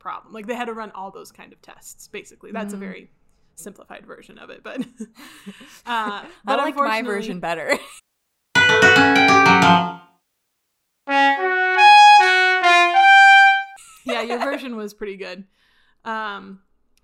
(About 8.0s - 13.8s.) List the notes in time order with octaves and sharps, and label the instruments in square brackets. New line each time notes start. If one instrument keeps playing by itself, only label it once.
[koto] B4
A3
F#4
C#4
G5
G4
F#3
F3
[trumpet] C#4
F#4
G#5
F#4
F4
G5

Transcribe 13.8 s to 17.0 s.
yeah your version was pretty good. Um